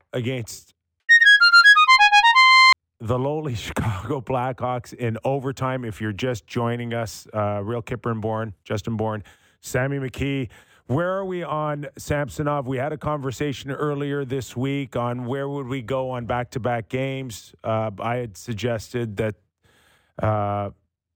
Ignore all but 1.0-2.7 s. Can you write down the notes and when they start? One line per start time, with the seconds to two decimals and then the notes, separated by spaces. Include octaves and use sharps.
1.09 A#6
1.20 A#6
1.25 G#6
1.40 F6
1.52 F6
1.64 G#6
1.76 D#6
1.87 C6
1.99 G#5
2.11 G#5
2.23 A#5
2.34 C6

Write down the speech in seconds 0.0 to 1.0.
against